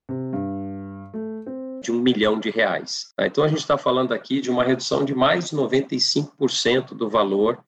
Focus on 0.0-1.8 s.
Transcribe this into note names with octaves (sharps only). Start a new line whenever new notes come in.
C3
G2
A3
C4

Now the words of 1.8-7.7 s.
de um milhão de reais. Tá? Então a gente está falando aqui de uma redução de mais de 95% do valor